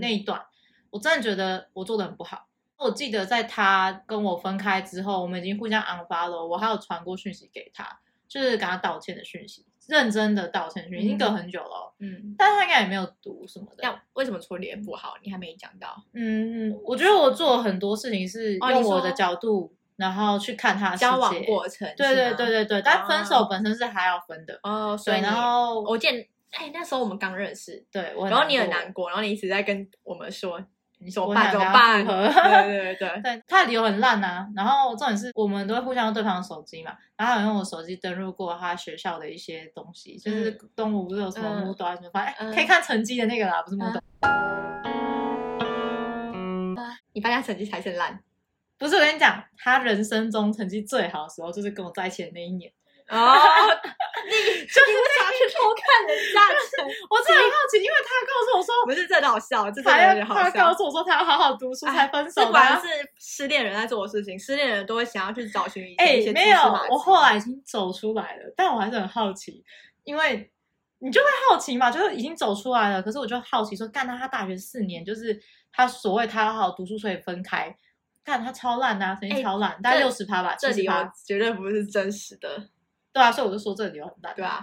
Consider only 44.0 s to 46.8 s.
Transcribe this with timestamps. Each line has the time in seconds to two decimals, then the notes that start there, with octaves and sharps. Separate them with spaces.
44.23 E2 G3 G#5 F6
44.85 E2 A#3 B3 C#4 A4
45.61 A#3 D5
46.34 F#3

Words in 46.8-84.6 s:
啊你发现他成绩才是烂不是我跟你讲，他人生中成绩最好的时候就是跟我在一起的那一年。哦，你就是想去偷看人家成， 我真的很好奇，因为他告诉我说，不是真的好笑，这真的他要有点好笑。他告诉我说他要好好读书才分手的啊、果然是失恋人在做的事情，失恋人都会想要去找寻一些没有我后来已经走出来了，但我还是很好奇，因为你就会好奇嘛，就是已经走出来了，可是我就好奇说，干他他大学四年，就是他所谓他好好读书，所以分开，干他超烂啊，成绩哎超烂，大概这六十趴吧，七十趴，绝对不是真实的。对啊，所以我就说这个理由很烂，对啊。